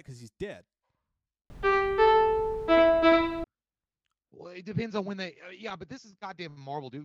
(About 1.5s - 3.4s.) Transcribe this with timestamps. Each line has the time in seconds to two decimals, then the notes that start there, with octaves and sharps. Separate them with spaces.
1.63 G4
1.98 A4
2.68 E4
3.03 E4